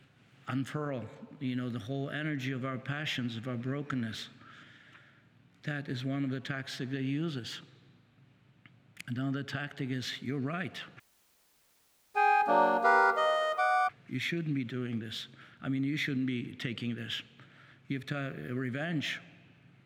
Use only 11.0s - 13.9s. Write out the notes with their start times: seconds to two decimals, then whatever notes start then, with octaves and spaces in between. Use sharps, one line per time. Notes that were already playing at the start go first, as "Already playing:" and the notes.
12.16 G#4 G5 G#5
12.47 F#3 A#3 D4
12.84 G4 A#4 B4 F5
13.17 D#5
13.58 F#5 D6